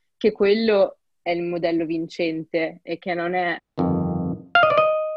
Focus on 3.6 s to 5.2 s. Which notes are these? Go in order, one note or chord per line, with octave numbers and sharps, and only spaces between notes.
G1 F2 D#3
F5
D#5
D5
D#5